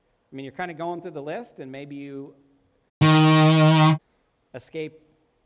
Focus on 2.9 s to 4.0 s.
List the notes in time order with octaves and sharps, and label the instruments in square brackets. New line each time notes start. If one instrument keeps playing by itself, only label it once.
[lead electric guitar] D#3